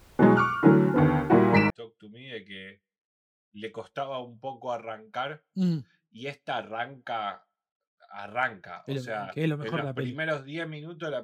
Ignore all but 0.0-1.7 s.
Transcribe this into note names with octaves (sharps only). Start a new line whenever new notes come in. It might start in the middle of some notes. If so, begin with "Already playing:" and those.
B2 E3 F#3 G#3
C#6 D6 F6 F#6
D3 E3 F#3 A3
D#2 D3 B3
A#2 G3 E4 F#4
G#1 G#2 B6 D7 E7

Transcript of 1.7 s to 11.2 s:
Talk to Me, de que le costaba un poco arrancar Mm, y esta arranca, arranca. Es O sea, que es lo en mejor de los primeros 10 minutos de la